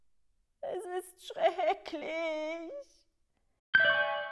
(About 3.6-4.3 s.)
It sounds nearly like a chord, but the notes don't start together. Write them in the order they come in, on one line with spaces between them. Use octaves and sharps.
G6 E5 D5 C#6 G#5